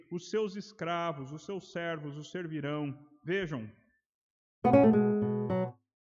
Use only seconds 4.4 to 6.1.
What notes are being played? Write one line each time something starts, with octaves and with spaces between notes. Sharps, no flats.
B2 B3
C#4
A3
G#3
B2
F#3